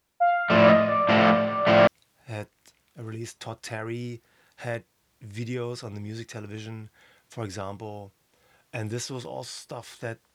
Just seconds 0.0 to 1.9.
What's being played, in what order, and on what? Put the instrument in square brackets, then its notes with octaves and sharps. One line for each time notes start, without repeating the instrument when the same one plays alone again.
[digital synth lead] F5
[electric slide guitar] A2 F3 A3 [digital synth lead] D5
[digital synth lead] D#5
D5
[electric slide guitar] A2 F3 A3
A2 F3 A3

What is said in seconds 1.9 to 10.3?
had released. Todd Terry had videos on the music television, for example, and this was all stuff that